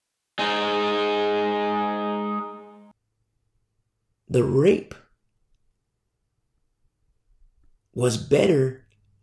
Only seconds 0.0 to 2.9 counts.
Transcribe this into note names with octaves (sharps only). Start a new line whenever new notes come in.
G#3 D#4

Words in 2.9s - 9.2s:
the rape was better